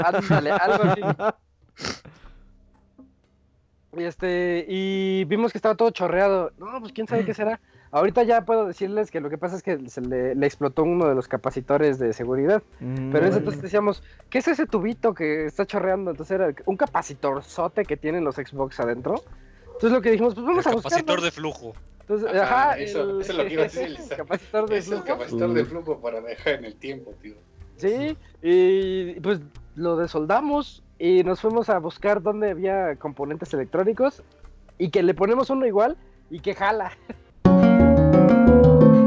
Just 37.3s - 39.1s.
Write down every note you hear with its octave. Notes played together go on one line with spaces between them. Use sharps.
F#3 C#4
A#3
D#2 C#4
D#3
F#3 C4
A#3
D#2 B3
D#3
A3 C4